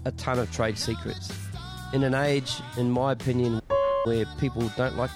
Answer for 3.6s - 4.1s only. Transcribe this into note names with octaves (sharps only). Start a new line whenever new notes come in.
C#5 C6